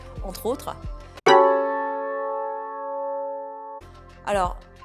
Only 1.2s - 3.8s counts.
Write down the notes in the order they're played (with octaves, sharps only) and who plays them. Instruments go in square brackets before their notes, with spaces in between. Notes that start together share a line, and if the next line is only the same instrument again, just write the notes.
[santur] C#4 A4 [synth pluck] F#4 G4 B5